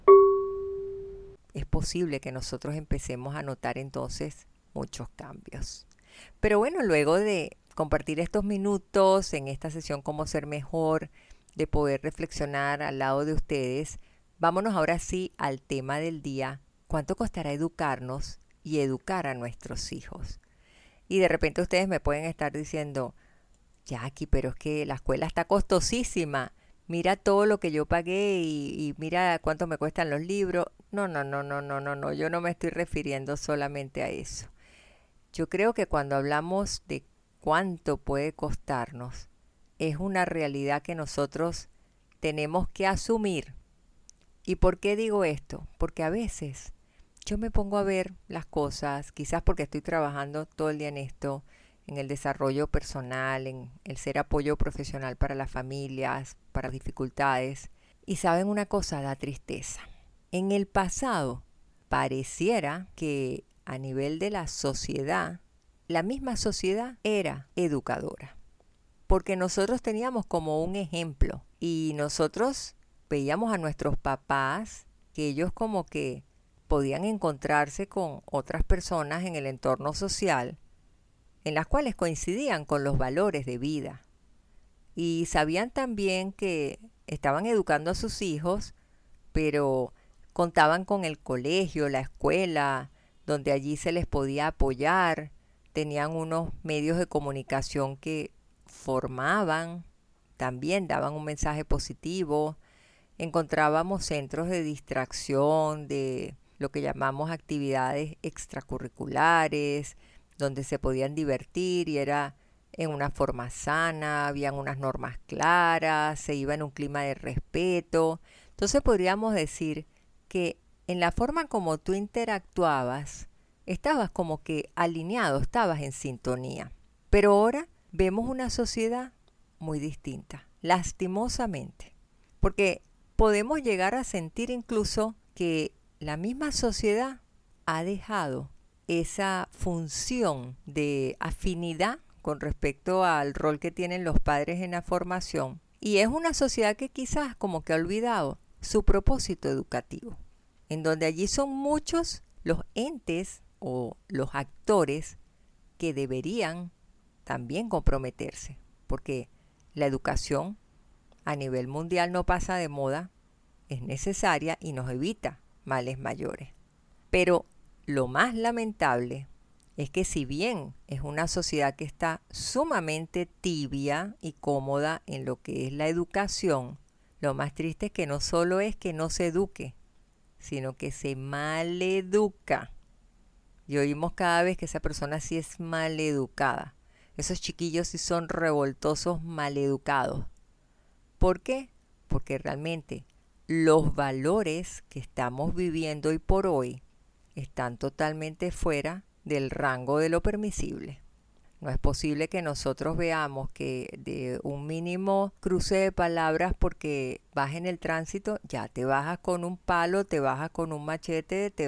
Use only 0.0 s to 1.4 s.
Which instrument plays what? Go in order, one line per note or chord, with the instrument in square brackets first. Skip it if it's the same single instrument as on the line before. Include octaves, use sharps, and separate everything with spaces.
[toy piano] G4